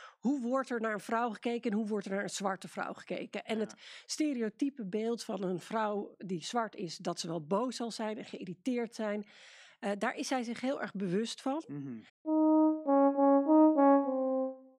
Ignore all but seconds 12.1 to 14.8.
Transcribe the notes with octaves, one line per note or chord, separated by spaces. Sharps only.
D#4
C#4
C#4
D#4
C#4
C4